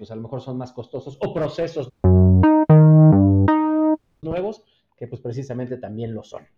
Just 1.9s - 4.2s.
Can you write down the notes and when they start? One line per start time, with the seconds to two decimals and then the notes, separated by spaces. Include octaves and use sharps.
2.04 F#2
2.43 D#4
2.69 D#3
3.12 G2
3.48 D#4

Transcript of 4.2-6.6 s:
nuevos que pues precisamente también lo son.